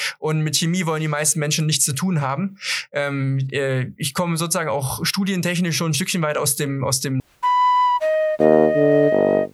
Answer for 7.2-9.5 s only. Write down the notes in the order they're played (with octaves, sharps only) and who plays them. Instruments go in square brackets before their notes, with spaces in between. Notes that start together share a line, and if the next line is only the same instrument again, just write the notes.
[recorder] B5
D#5
[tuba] D#2 [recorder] D#5
[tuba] D3
G1